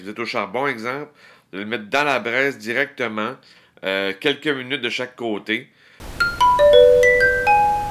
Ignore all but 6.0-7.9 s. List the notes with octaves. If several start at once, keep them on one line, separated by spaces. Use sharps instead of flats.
F6
B5
D5
B4
B6
G6
G#5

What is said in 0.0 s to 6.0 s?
Vous êtes au charbon, exemple. Vous allez le mettre dans la braise directement, euh, quelques minutes de chaque côté,